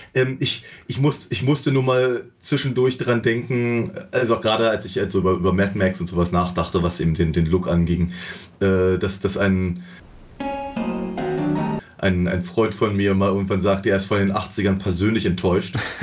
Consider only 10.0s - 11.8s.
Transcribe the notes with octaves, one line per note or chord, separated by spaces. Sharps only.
C#4
F#2 A2 A#3 C5 D#5
D#3 B3 C4 F#4 F5
D#3 F#3 D4
D#3 G3 A3 D#5 A#5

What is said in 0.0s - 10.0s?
Ähm, ich, ich, muss, ich musste nur mal zwischendurch dran denken, also gerade als ich so über, über Mad Max und sowas nachdachte, was eben den, den Look anging, äh, dass das ein